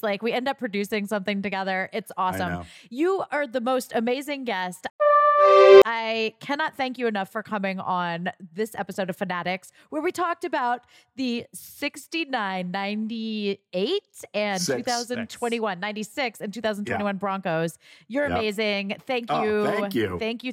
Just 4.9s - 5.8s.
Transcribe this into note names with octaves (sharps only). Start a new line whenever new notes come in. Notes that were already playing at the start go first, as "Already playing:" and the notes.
D5
G4 C5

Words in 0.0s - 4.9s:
Like, we end up producing something together. It's awesome. You are the most amazing guest.